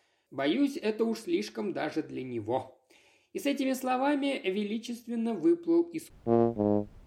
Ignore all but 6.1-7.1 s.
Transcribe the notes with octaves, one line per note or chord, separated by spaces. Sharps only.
A#2
G#2